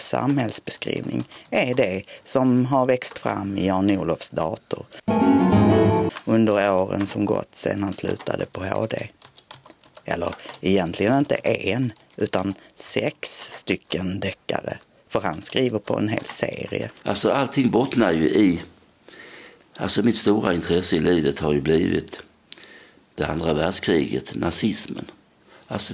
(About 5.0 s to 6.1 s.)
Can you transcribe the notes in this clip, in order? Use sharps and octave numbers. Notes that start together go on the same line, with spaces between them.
A3 G#4 A#4 G#5
C4 C#4 F#4
F#3 F4
E2 G#2 G#3 D#4 G5 G#5
D2 E4 F#4 A4
F3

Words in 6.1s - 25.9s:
under åren som gått sedan han slutade på HD. Eller egentligen inte en, utan sex stycken deckare för han skriver på en hel serie. Alltså allting bottnar ju i, alltså mitt stora intresse i livet har ju blivit det andra världskriget, nazismen. Alltså